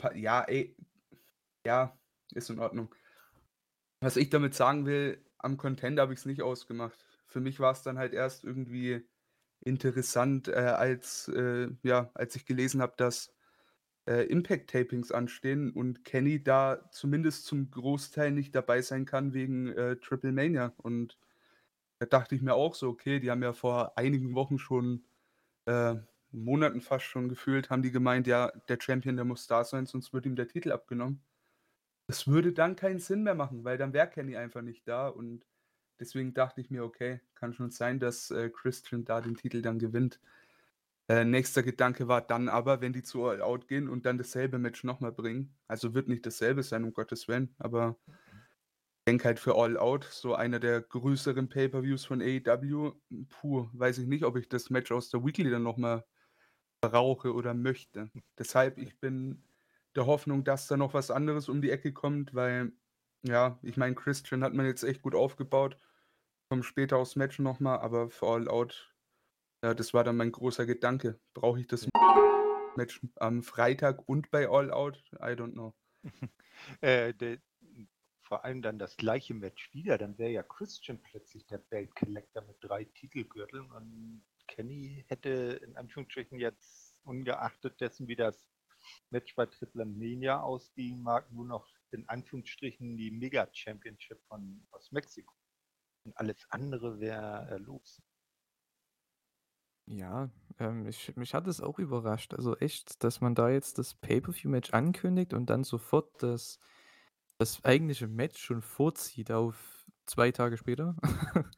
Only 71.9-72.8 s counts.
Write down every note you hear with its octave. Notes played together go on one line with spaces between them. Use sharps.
A#5
F#4
G5
G#4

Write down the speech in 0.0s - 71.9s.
paar, ja, ey. Ja, ist in Ordnung. Was ich damit sagen will, am Contender habe ich es nicht ausgemacht. Für mich war es dann halt erst irgendwie interessant, äh, als, äh, ja, als ich gelesen habe, dass äh, Impact-Tapings anstehen und Kenny da zumindest zum Großteil nicht dabei sein kann wegen äh, Triple Mania. Und da dachte ich mir auch so, okay, die haben ja vor einigen Wochen schon, äh, Monaten fast schon gefühlt, haben die gemeint, ja, der Champion, der muss da sein, sonst wird ihm der Titel abgenommen. Das würde dann keinen Sinn mehr machen, weil dann wäre Kenny einfach nicht da und deswegen dachte ich mir, okay, kann schon sein, dass äh, Christian da den Titel dann gewinnt. Äh, nächster Gedanke war dann aber, wenn die zu All Out gehen und dann dasselbe Match nochmal bringen. Also wird nicht dasselbe sein, um Gottes Willen, aber ich denke halt für All Out, so einer der größeren Pay-Per-Views von AEW, puh, weiß ich nicht, ob ich das Match aus der Weekly dann nochmal brauche oder möchte. Deshalb, ich bin der Hoffnung, dass da noch was anderes um die Ecke kommt, weil, ja, ich meine, Christian hat man jetzt echt gut aufgebaut. Kommt später aufs Match nochmal, aber für All Out, ja, das war dann mein großer Gedanke. Brauche ich das Ja.